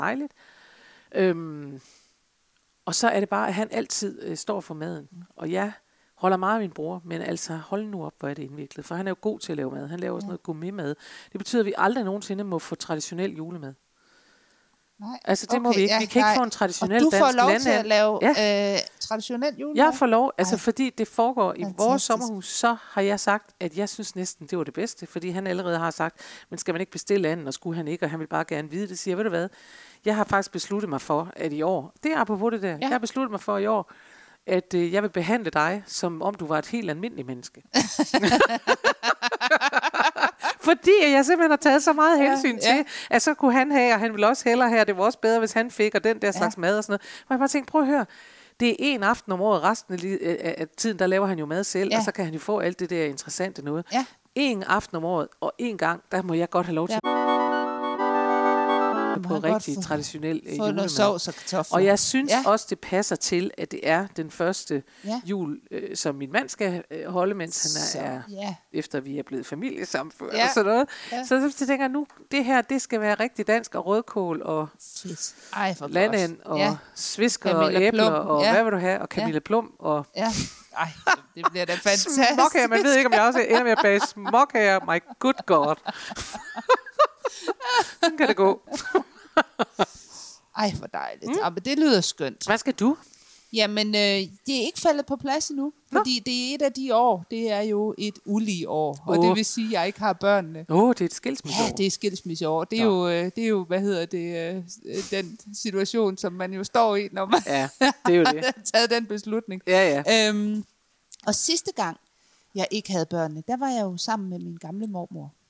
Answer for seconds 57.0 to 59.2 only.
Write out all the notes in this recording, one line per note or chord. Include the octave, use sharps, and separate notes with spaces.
B3 D4 F#4 C#6
B5
C#6
B5
F#6
E6
C#6
B3 D4 G4 B5
A5
F#5
F#5
A5
C#6
E6
A3 C#4 E4 G4 E6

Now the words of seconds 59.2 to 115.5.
at prøve han rigtig få- traditionel øh, Få noget julemad. sovs og kartofler. Og jeg synes Ja. ja. også, det passer til, at det er den første Ja. ja. jul, øh, som min mand skal øh, holde, mens han Så, er, er ja. efter vi er blevet familiesamført Ja. ja. og sådan noget. Ja. Ja. Så, så tænker jeg nu, det her, det skal være rigtig dansk, og rødkål, og. Ej, landand, og Ja. ja. svisker, og Camilla æbler, Plum. og Ja. hvad vil du have, og Camilla ja. Plum, og Ja. Ej, det bliver da fantastisk. småkager. Man ved ikke, om jeg også ender med at bage småkager. My good God. Sådan kan det gå. Ej, hvor dejligt. Mm. Ja, men det lyder skønt. Hvad skal du? Jamen, øh, det er ikke faldet på plads endnu. Nå. Fordi det er et af de år, det er jo et ulige år. Og det vil sige, at jeg ikke har børnene. Åh, oh, det er et skilsmisseår. Ja, det er skilsmisseår. Det er, Nå. jo, øh, det er jo, hvad hedder det, øh, den situation, som man jo står i, når man Ja, det er jo det. har taget den beslutning. Ja, ja. Øhm, og sidste gang, jeg ikke havde børnene, der var jeg jo sammen med min gamle mormor.